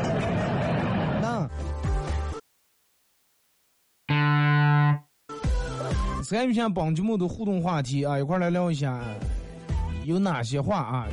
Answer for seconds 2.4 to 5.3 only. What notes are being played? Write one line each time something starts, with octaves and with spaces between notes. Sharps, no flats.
D3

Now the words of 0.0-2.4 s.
那